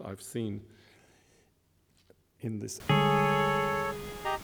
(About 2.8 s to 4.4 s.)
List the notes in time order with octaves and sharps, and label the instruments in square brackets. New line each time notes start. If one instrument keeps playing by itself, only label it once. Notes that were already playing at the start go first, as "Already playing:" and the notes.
[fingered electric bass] D3 G3 G#3 [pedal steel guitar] G#4 [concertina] A4 C#5
[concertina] G4 D#5 A#5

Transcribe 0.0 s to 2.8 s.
I've seen in this